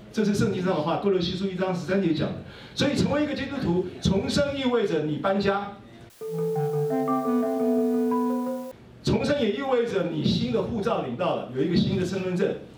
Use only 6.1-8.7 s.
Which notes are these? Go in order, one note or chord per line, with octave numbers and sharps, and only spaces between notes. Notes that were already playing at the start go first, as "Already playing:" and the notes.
A4
E3
A4
D3 G5
D3 A4
C4 E5
C4 D6
B3 A4
C4 E5
B3 A4
A4
A4
B5
C5
C5